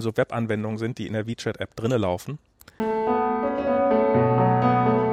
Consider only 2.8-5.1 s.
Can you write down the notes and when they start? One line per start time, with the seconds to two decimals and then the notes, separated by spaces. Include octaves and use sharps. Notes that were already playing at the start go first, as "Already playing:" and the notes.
Already playing: A3
3.07 B3
3.43 C#4
3.58 C#4
3.67 B3
3.91 A3
4.14 B2
4.38 F#3
4.62 B3
4.86 A3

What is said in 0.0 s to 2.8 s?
so Webanwendungen sind, die in der WeChat-App drinne laufen